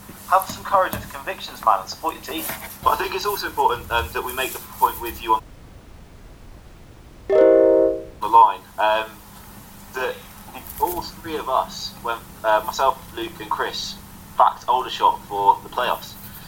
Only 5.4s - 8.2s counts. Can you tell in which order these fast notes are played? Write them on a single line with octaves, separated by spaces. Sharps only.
G4 D#5 A#4 C5 E4